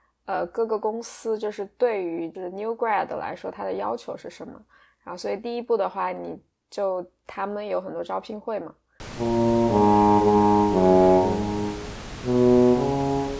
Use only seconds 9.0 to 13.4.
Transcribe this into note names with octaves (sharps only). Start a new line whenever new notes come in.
A#2
G#2
G#2
F#2
G#2
B2
C#3